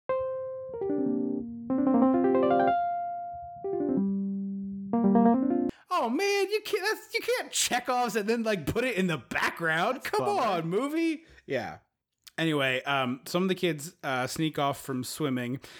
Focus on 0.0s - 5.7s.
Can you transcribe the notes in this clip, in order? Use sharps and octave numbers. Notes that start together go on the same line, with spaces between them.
C5
A#4
G4
D4
C4
A#3
C4
D4
C4
A#3
C4
F4
G4
C5
D5
F5
G5
F5
G4
F4
D4
C4
G3
A#3
G3
A#3
A#3
C4
D4
F4